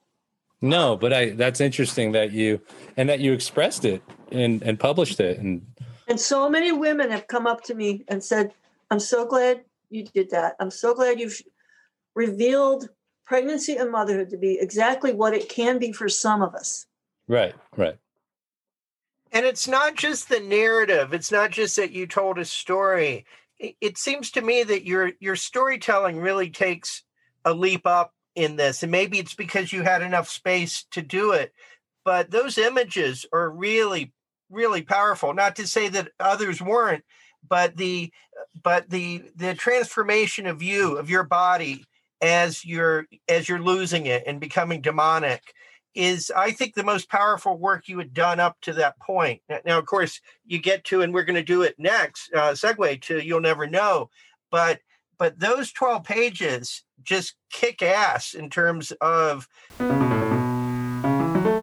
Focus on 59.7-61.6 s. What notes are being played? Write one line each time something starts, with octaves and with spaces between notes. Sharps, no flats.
B3
C#3
B2
A2
A2
B2
C#3
E3
F#3
A3